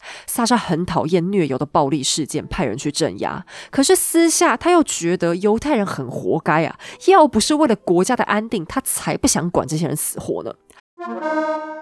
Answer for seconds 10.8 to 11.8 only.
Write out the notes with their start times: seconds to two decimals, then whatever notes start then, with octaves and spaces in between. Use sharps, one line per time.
11.00 F4
11.07 A#3
11.13 F#3
11.20 D#4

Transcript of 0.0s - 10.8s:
萨莎很讨厌虐犹的暴力事件，派人去镇压。可是私下他又觉得犹太人很活该啊！要不是为了国家的安定，他才不想管这些人死活呢。